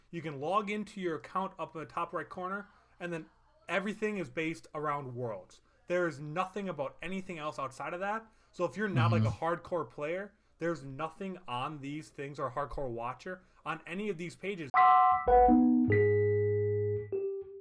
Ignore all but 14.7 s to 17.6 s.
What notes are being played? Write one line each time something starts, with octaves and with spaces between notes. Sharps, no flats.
F#5 C6 D6 E6 B6
G#1 C#2 B4 F#5
B3 D#4
G#2 G#4 B6
G4